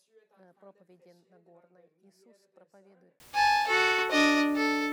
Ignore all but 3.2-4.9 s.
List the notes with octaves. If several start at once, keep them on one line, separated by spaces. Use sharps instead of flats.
G#5 A5
F#4 A4
D4 D#5
A4